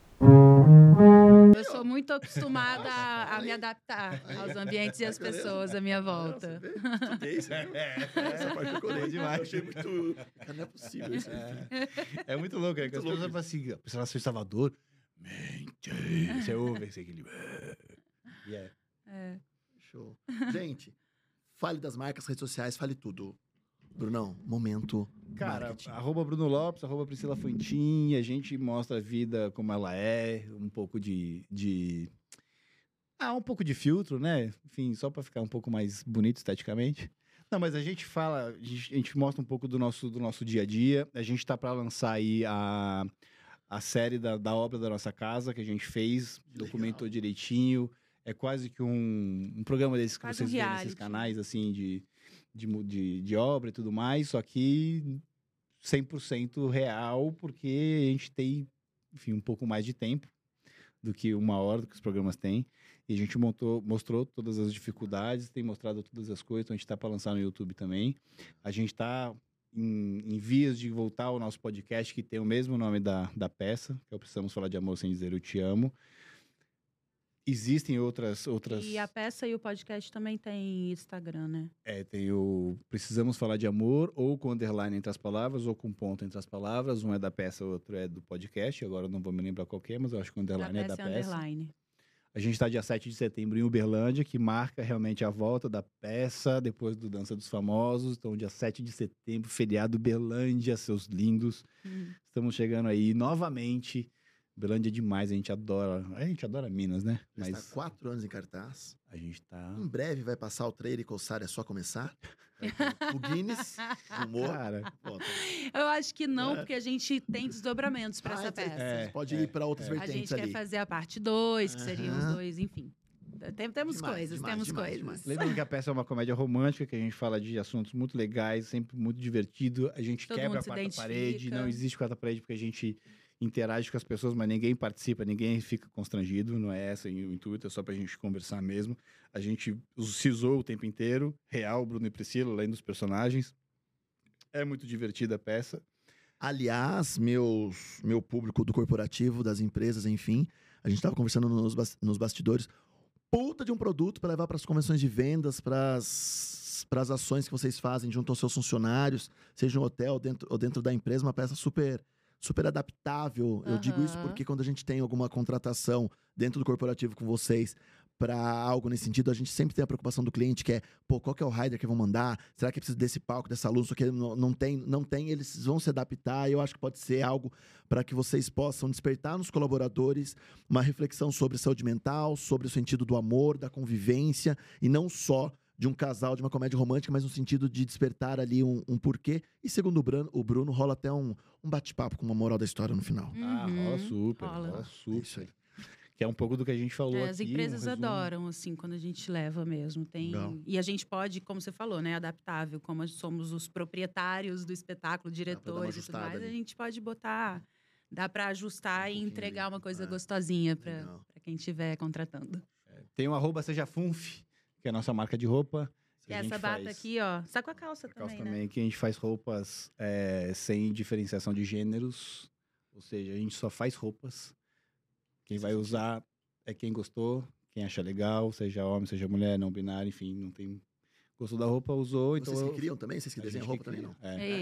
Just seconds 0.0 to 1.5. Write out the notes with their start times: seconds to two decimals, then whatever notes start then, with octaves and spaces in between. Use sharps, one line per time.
0.22 C#3
0.65 D#3
0.97 G#3